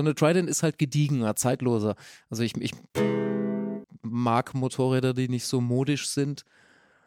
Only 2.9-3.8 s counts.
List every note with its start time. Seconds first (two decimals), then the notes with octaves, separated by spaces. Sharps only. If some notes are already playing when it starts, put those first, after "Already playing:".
2.95 C3 E3 G#3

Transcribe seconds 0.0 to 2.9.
eine Trident ist halt gediegener, zeitloser. Also ich, ich